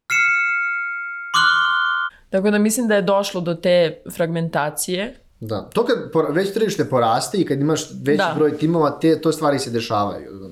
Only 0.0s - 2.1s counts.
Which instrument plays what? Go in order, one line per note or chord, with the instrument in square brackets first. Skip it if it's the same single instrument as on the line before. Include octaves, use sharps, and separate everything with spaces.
[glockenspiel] F6 C7 C#7 E7
C6 D6 D#6 F6 F#6 G7